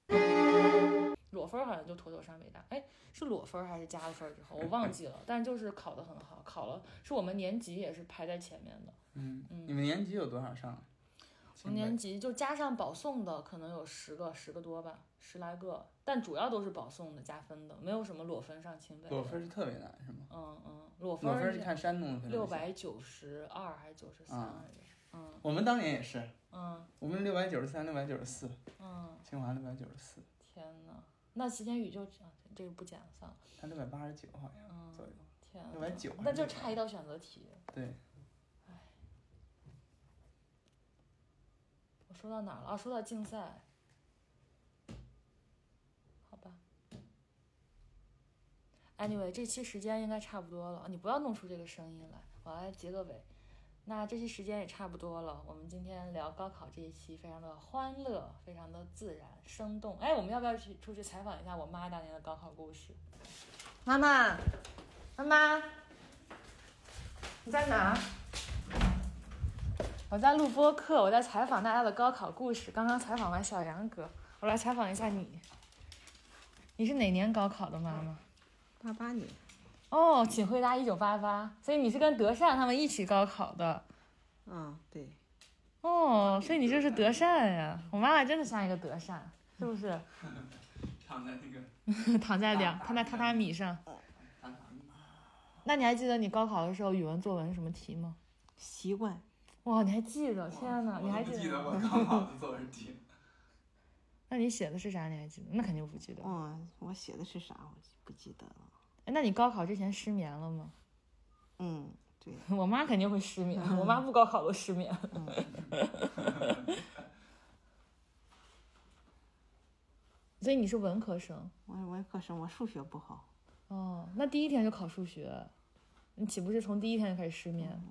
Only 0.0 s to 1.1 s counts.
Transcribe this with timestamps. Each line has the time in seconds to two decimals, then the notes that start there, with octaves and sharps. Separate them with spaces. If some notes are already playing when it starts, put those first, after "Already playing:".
0.11 F3 D4 G#4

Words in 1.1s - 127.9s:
裸分儿好像就妥妥上北大，哎，是裸分儿还是加了分儿之后我忘记了，但就是考得很好，考了是我们年级也是排在前面的，嗯嗯，你们年级有多少上？我们年级就加上保送的可能有十个十个多吧，十来个，但主要都是保送的加分的，没有什么裸分上清北，裸分是特别难是吗？嗯嗯，裸分儿裸分是看山东的分数六。百九十二还是九十三啊来着？嗯我们当年也是，嗯我们六百九十三、六百九十四，嗯，清华六百九十四，天呐，那齐天宇就啊，这个不减了算了。他六百八十九好像嗯，左右。天六百九那就差一道选择题。对，我说到哪儿了？啊，说到竞赛。好吧。Anyway，这期时间应该差不多了，你不要弄出这个声音来，我来结个尾。那这期时间也差不多了，我们今天聊高考这一期非常的欢乐，非常的自然生动。哎，我们要不要去出去采访一下我妈当年的高考故事？妈妈，妈妈，你在哪？我在录播课，我在采访大家的高考故事。刚刚采访完小杨哥，我来采访一下你。你是哪年高考的，妈妈？八八年，哦，请回答一九八八。所以你是跟德善他们一起高考的。嗯，对，哦，所以你就是德善呀。我妈妈真的像一个德善，是不是？躺在那个 躺在两躺在榻榻米上。榻榻米。那你还记得你高考的时候语文作文什么题吗？习惯哇，你还记得？天哪，你还记得我高考的作文题。那你写的是啥？你还记得？那肯定不记得。嗯，我写的是啥我不记得了。哎，那你高考之前失眠了吗？嗯，对， 我妈肯定会失眠，我妈不高考都失眠。所以你是文科生我是文科生，我数学不好，哦？那第一天就考数学，你岂不是从第一天就开始失眠？